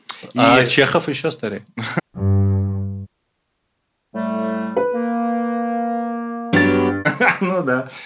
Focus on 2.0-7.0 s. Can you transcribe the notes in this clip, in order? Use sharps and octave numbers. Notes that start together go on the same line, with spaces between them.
G2
A2 G3 A3
B4
A#3
G2 F#3 B3 G4 A6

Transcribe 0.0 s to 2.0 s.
А И- Чехов еще старее.